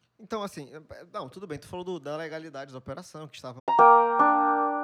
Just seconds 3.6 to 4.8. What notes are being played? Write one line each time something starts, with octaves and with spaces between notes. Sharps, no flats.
A#5
A#3 G5
D4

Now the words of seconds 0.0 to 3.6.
Então, assim, eh, não, tudo bem, tu falou do- da legalidade da operação, que estava